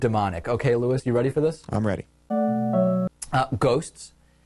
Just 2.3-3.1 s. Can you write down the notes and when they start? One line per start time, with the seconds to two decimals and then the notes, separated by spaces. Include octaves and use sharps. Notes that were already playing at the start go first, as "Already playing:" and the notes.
Already playing: A3 D5 F#5
2.48 B2
2.73 F#3 C#5 E5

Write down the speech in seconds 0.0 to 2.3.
demonic. Okay, Louis, you ready for this? I'm ready.